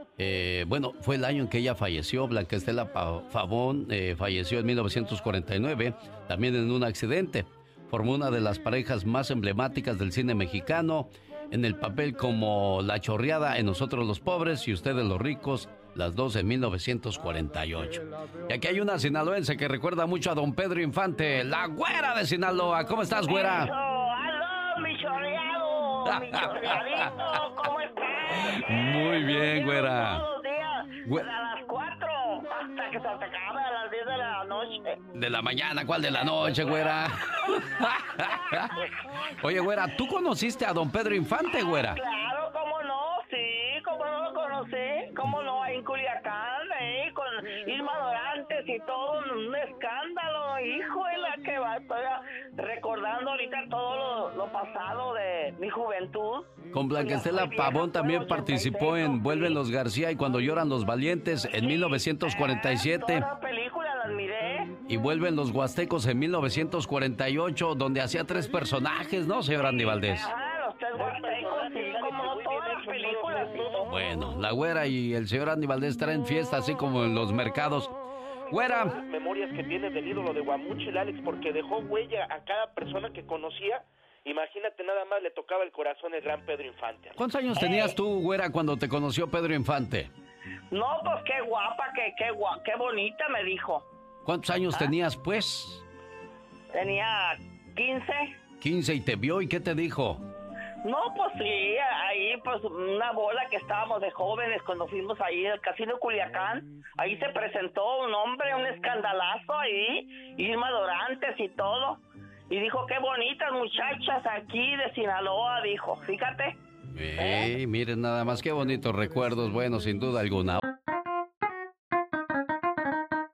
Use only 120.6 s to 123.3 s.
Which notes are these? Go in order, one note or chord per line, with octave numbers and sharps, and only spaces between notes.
C4
D#4
F4
F4
G#4
F#4
F4
D#4
D#4
C#4
D#4
F4
D#4
C#4
D#4
D#4